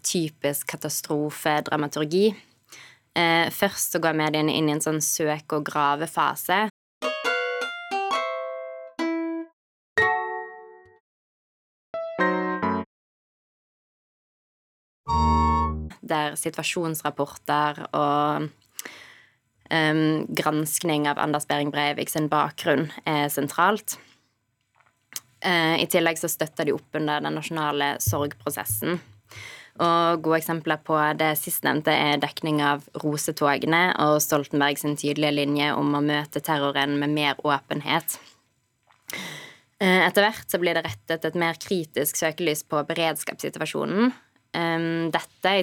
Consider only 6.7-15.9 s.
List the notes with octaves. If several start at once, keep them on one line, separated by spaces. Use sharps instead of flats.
C#5 D#5
B4 C#5 F5
F5
G4
C5 E5 C#6
E4
F#4 A4 A#6
E5
F#3 D#4 C5 C6 G6 A#6
F#2 A3 B5
D#2 A4 A#5 C#6